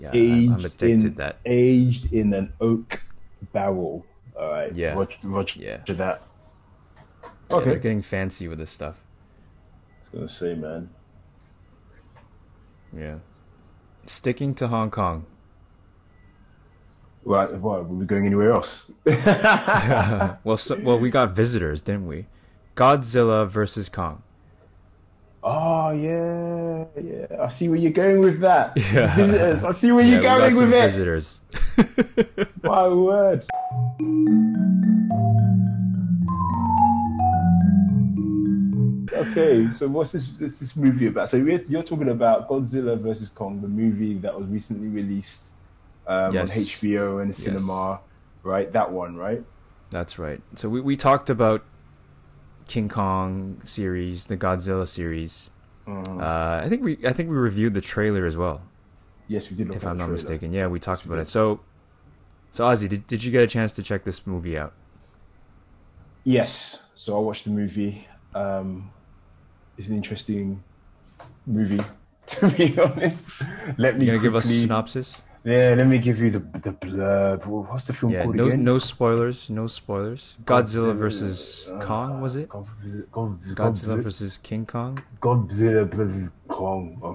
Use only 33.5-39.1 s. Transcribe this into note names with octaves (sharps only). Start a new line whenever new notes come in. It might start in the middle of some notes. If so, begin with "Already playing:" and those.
Already playing: F#5
B2
D#4
A3
F#3
A3
A2 F5
F#3
F#3
F3
F#2
C6
B5
A#3 A#5
A5
A#3 G#5
F#2
F#5
F3
G3
B2
D#4
G3
B2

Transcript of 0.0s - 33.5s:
Yeah, I, I'm Aged addicted in that. aged in an oak barrel. All right. Yeah. Roger, roger Yeah. that. Yeah, they're Okay. getting fancy with this stuff. I was gonna say, man. Yeah. Sticking to Hong Kong. Well, what, were we going anywhere else? Well, so, well, we got visitors, didn't we? Godzilla versus Kong. Oh yeah, yeah. I see where you're going with that. Yeah. Visitors. I see where Yeah, you're going with it. visitors. My word.